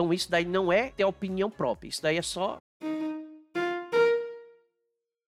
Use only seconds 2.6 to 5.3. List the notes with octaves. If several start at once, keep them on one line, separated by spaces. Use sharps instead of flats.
D#4
F4
A#4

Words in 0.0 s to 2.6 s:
então isso daí não é ter opinião própria. Isso daí é só